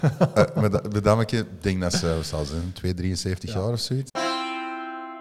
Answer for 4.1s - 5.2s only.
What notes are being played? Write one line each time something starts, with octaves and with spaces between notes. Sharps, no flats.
C4 E4 F4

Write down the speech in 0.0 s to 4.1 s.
Eh, met dat- dat ik denk dat ze, zal zijn, 2, 73 jaar of zoiets.